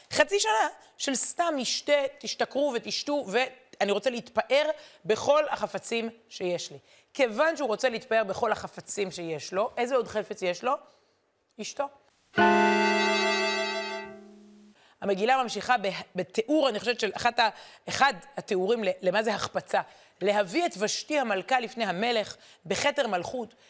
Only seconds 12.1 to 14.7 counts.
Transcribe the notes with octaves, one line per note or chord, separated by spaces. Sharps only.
G#3 F4 G4 E5 F5 A5 F#6